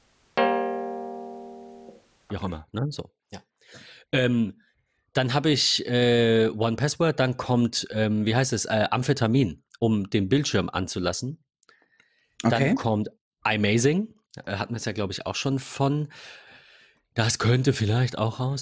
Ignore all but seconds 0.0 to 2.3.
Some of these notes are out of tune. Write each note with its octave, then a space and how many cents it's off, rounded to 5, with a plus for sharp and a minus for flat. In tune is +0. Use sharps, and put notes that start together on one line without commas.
G3 +0 A#3 +20 C5 +40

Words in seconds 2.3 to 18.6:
wie auch immer. Ne? So, ja. Ähm, dann habe ich äh, One Password, dann kommt, ähm, wie heißt es, äh, Amphetamin, um den Bildschirm anzulassen. Dann Okay. kommt iMazing, äh, hatten wir es ja, glaube ich, auch schon von. Das könnte vielleicht auch raus.